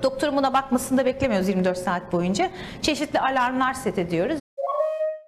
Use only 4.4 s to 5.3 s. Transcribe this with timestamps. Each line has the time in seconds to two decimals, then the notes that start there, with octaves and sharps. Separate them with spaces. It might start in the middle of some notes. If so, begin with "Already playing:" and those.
4.58 C#5
4.63 F5
4.68 C#6
4.73 D5
4.78 D#5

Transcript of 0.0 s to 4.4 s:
doktorun buna bakmasını da beklemiyoruz 24 saat boyunca. Çeşitli alarmlar set ediyoruz.